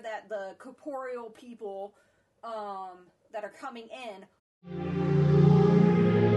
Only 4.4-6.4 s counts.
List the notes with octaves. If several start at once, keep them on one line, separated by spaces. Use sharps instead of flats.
F2 D3 F3 G4
G#3 G#4
A2 F3 G#3 A#3 G#4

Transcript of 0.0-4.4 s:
that the corporeal people um, that are coming in